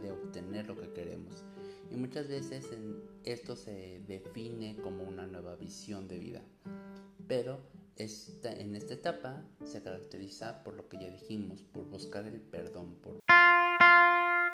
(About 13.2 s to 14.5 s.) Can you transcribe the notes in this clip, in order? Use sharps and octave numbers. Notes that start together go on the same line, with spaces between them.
F4
F4